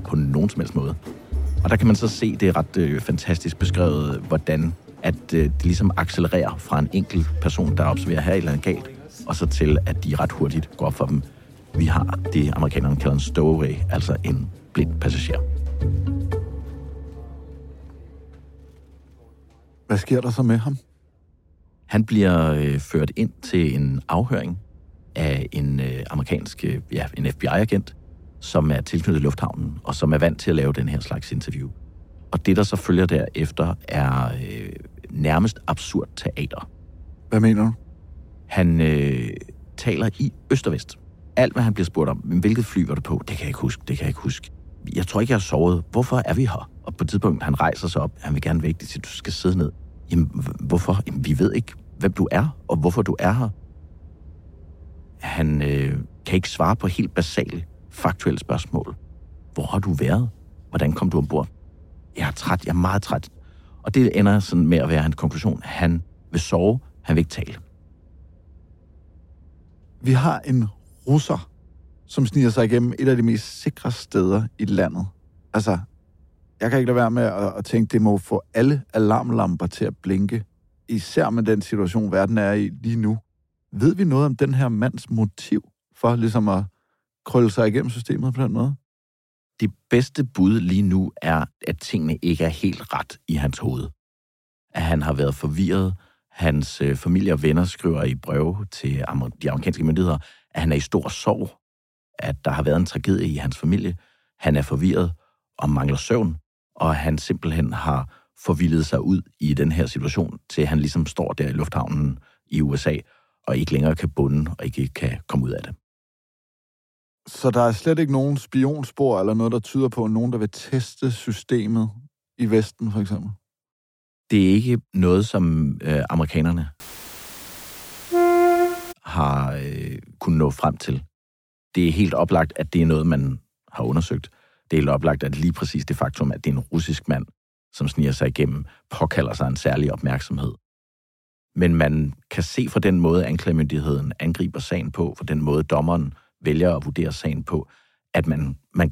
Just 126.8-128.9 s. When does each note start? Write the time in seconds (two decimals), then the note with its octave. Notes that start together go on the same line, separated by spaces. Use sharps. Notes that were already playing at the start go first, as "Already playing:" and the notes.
128.11 F4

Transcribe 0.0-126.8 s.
på nogen som helst måde. Og der kan man så se, det er ret øh, fantastisk beskrevet, hvordan at øh, det ligesom accelererer fra en enkelt person, der observerer her eller galt, og så til, at de ret hurtigt går op for dem. Vi har det, amerikanerne kalder en stowaway, altså en blind passager. Hvad sker der så med ham? Han bliver øh, ført ind til en afhøring, af en øh, amerikansk øh, ja, en FBI-agent, som er tilknyttet lufthavnen, og som er vant til at lave den her slags interview. Og det, der så følger derefter, er øh, nærmest absurd teater. Hvad mener du? Han øh, taler i øst og vest. Alt, hvad han bliver spurgt om, hvilket fly var du på, det kan jeg ikke huske, det kan jeg ikke huske. Jeg tror ikke, jeg har sovet. Hvorfor er vi her? Og på et tidspunkt, han rejser sig op, han vil gerne væk, det siger, du skal sidde ned. Jamen, hvorfor? Jamen, vi ved ikke, hvem du er, og hvorfor du er her. Han øh, kan ikke svare på helt basale, faktuelle spørgsmål. Hvor har du været? Hvordan kom du ombord? Jeg er træt, jeg er meget træt. Og det ender sådan med at være hans konklusion. Han vil sove, han vil ikke tale. Vi har en russer, som sniger sig igennem et af de mest sikre steder i landet. Altså, jeg kan ikke lade være med at, at tænke, det må få alle alarmlamper til at blinke. Især med den situation, verden er i lige nu. Ved vi noget om den her mands motiv for ligesom at krølle sig igennem systemet på den måde? Det bedste bud lige nu er, at tingene ikke er helt ret i hans hoved. At han har været forvirret. Hans øh, familie og venner skriver i breve til de amerikanske myndigheder, at han er i stor sorg. At der har været en tragedie i hans familie. Han er forvirret og mangler søvn. Og han simpelthen har forvildet sig ud i den her situation, til han ligesom står der i lufthavnen i USA og ikke længere kan bunde og ikke kan komme ud af det. Så der er slet ikke nogen spionspor eller noget, der tyder på nogen, der vil teste systemet i Vesten, for eksempel? Det er ikke noget, som øh, amerikanerne